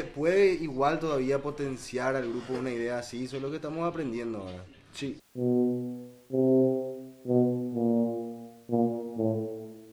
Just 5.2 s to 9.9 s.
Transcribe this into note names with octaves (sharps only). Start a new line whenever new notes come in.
B2
C3
B2
A#2
A#2
A2